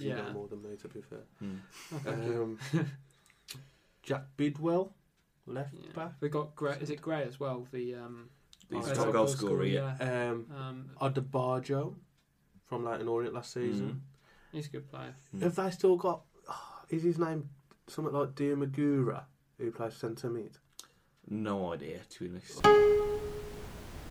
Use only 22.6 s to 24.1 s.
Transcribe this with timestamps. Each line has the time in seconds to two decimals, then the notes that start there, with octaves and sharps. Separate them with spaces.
22.64 G#4